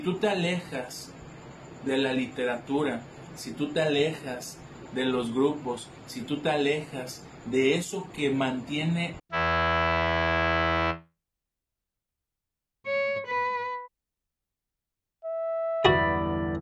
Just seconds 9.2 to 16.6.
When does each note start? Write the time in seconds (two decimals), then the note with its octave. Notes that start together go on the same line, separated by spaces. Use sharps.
9.32 E2 E4
12.86 C#5
13.28 B4
15.25 E5
15.85 G1 E2 F#4 G#4 D5 B5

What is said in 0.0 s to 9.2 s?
tú te alejas de la literatura, si tú te alejas de los grupos, si tú te alejas de eso que mantiene